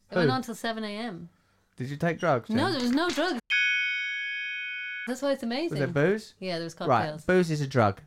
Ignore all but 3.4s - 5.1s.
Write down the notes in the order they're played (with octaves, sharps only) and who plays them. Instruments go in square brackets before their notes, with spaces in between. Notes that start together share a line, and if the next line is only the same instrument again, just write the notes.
[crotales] F#6 G#6 C#7 D#7 G7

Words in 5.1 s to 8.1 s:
That's why it's amazing. Was there booze? Yeah, there was cocktails. Right, booze is a drug.